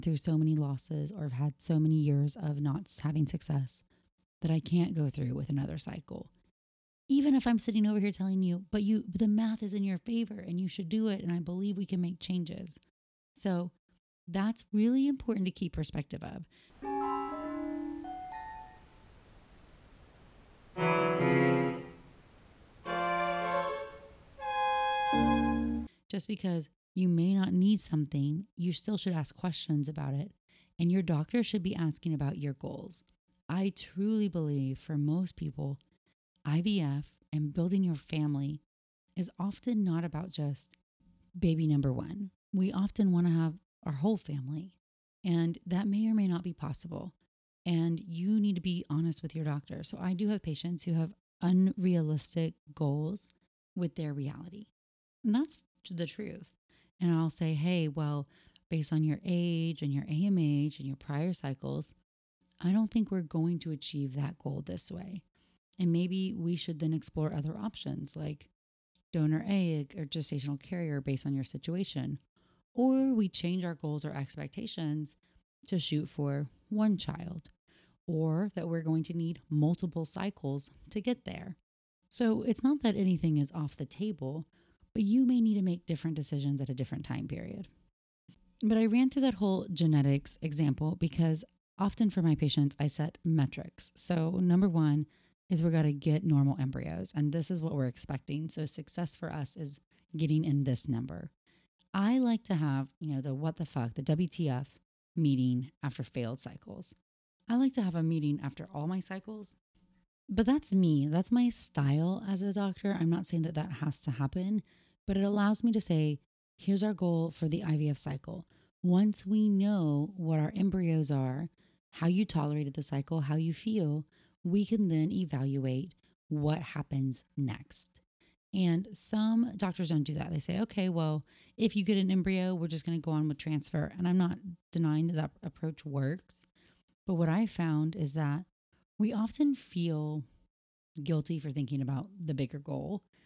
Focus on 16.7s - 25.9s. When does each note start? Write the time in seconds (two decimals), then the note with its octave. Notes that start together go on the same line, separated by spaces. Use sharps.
16.82 C#4 G4 G#5
17.01 G5 B5 C6 E6
17.29 D4 D#5
17.44 D4 E4
18.04 F#5
18.32 A5 A#6
20.76 D3 E3 F#3
21.15 C#3 F3 C4
22.86 F3 F4 C5 D5
23.43 A4 C#5
24.40 C5 G#5
25.13 C#2 A#3 D4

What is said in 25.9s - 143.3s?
Just because you may not need something, you still should ask questions about it and your doctor should be asking about your goals. I truly believe for most people, IVF and building your family is often not about just baby number one. We often want to have our whole family, and that may or may not be possible. And you need to be honest with your doctor. So I do have patients who have unrealistic goals with their reality. And that's the truth. And I'll say, hey, well, based on your age and your AMH and your prior cycles, I don't think we're going to achieve that goal this way. And maybe we should then explore other options like donor egg or gestational carrier based on your situation. Or we change our goals or expectations to shoot for one child, or that we're going to need multiple cycles to get there. So it's not that anything is off the table, but you may need to make different decisions at a different time period. But I ran through that whole genetics example because often for my patients, I set metrics. So, number one is we got to get normal embryos, and this is what we're expecting. So, success for us is getting in this number. I like to have, you know, the what the fuck, the WTF meeting after failed cycles. I like to have a meeting after all my cycles, but that's me. That's my style as a doctor. I'm not saying that that has to happen, but it allows me to say, Here's our goal for the IVF cycle. Once we know what our embryos are, how you tolerated the cycle, how you feel, we can then evaluate what happens next. And some doctors don't do that. They say, okay, well, if you get an embryo, we're just going to go on with transfer. And I'm not denying that that approach works. But what I found is that we often feel guilty for thinking about the bigger goal